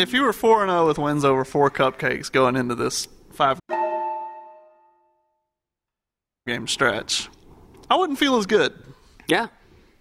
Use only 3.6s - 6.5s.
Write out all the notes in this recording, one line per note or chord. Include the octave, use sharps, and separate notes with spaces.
F4 D#5 G5 A5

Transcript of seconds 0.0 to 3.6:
If you were four and zero with wins over four cupcakes going into this five